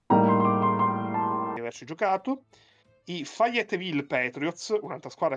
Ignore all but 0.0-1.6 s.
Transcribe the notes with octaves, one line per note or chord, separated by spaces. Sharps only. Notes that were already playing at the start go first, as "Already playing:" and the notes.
A2 G3 A#3 D#4 A#5
C6
C6
D6
C6
C6
A5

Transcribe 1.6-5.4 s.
averci giocato. I Fayetteville Patriots, un'altra squadra